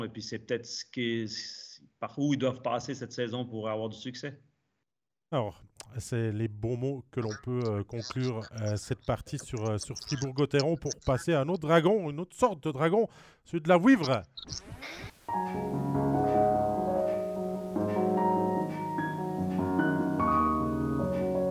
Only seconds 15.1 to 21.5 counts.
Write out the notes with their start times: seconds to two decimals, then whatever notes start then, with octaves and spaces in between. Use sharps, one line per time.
15.29 A#5
15.33 F#3 G#5
15.54 C#2
15.73 C#3
15.94 C#2
16.14 G#2 F#5
16.24 D#5
16.34 G#2 F#5
16.54 G#2
16.75 F#3
16.87 C#5
16.95 F#3 D#5
17.16 F#3
17.36 F#3
17.55 F#3
17.76 G#2
17.96 F#3
18.17 F#3 A#5
18.36 G#2
18.57 D#3
18.78 F#3
18.98 D#3 G#6
19.18 F#3
19.37 F#2
19.58 F#2
19.79 D#3 F#6
19.99 D#3
20.18 D#2 C#6
20.27 D#6
20.37 D#2 C#6
20.59 C#3
20.80 C#3
20.99 F#2 C#5
21.21 F#3
21.35 C#5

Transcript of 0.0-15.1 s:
Et puis, c'est peut-être ce qui par où ils doivent passer cette saison pour avoir du succès. Alors, c'est les bons mots que l'on peut euh, conclure cette partie sur, Fribourg-Gotteron pour passer à un autre dragon, une autre sorte de dragon, celui de la Vouivre.